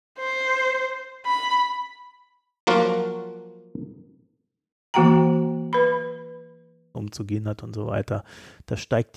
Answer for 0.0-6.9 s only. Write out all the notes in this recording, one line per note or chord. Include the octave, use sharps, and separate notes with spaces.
C5
B5
F3 F#3 A#3 F4 F#4
E3 A#3 F#4 F#5 G5 A#5
B4 B5